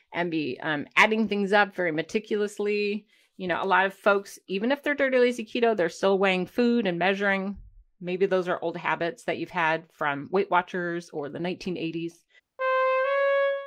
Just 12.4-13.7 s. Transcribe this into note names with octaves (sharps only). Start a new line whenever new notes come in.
C5
C#5